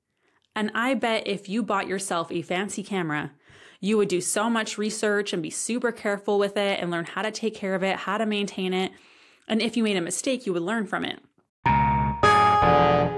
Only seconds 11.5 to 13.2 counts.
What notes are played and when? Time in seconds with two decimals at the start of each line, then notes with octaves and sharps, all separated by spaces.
11.66 C#2 B2 A#5
12.23 F#2 A2 G#4 D5 D#6
12.62 E1 D3 F3